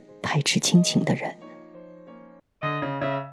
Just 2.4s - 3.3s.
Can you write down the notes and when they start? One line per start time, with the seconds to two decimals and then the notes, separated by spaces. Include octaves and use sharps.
2.62 D3 D#5
2.82 C#3
3.01 C#3 E5